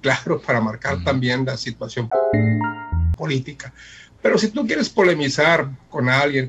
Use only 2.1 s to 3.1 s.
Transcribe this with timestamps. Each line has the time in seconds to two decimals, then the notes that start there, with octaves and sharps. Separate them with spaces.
2.11 G4 G#4 C5 E5 F#5
2.33 A2 A3 D4 A#6 C7
2.61 A#5 F6
2.92 E2